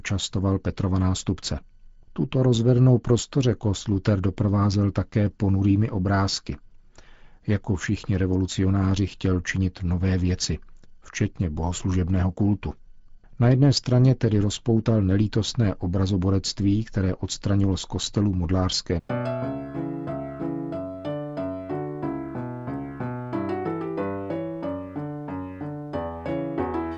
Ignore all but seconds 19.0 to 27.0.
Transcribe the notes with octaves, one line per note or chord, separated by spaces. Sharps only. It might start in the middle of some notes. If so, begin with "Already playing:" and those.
B2 D5
E5
C#2
C#3 E3
C#2 E5
C#3 E3
F#2 E5
D3 D5
F#2 E5
D3 F#4
C#2 E4
B2
C#2
B2
G2 E4
F#4
E3 A4
G4
G2 B4
E3 C#5
F#2 D5
D3
F#2
D3
E2 D5
C#3 E3 C#5
E2 F#4
E4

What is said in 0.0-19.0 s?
častoval Petrova nástupce. Tuto rozvernou prostořekost Luther doprovázel také ponurými obrázky. Jako všichni revolucionáři chtěl činit nové věci, včetně bohoslužebného kultu. Na jedné straně tedy rozpoutal nelítostné obrazoborectví, které odstranilo z kostelů modlářské